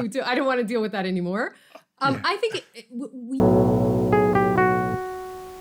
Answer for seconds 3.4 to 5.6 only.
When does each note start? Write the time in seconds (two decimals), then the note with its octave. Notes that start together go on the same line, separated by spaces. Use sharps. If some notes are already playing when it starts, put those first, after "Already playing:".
Already playing: B1 A2 F#3
4.13 G#4
4.35 G4
4.58 F#4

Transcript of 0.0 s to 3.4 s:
right. to, I don't want to deal with that anymore. Um, yeah. I think it, it, we